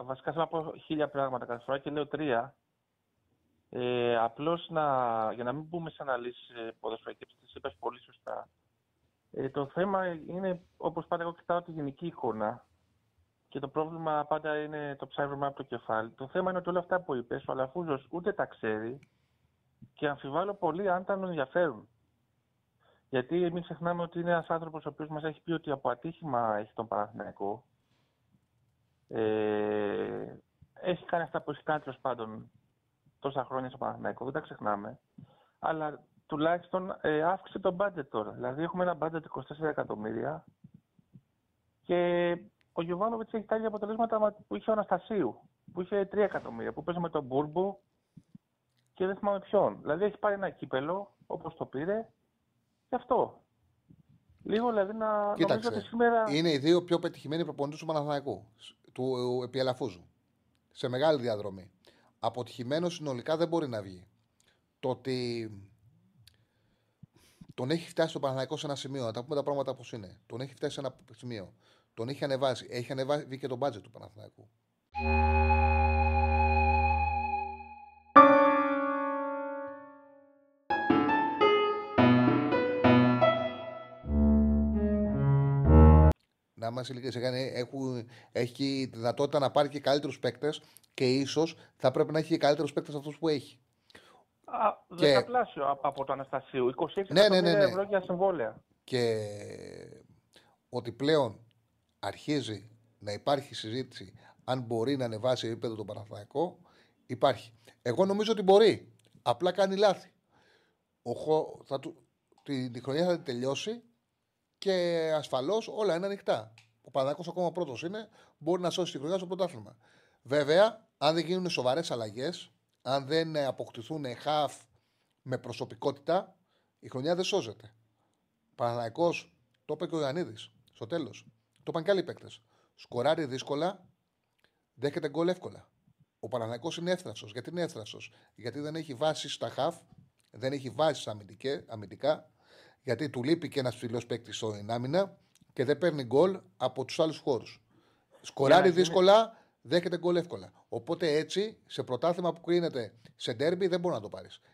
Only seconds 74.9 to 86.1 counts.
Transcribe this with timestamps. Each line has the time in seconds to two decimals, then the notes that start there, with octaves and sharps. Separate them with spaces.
74.95 D#2 G#5
78.16 C#4 D4 D6
80.70 G#5
80.90 D3
81.08 A5
81.41 G#4
81.98 B2
82.27 D3
82.52 B4
82.84 B2
83.21 E5
84.06 D2
84.73 G#3
85.09 C#3
85.65 D#2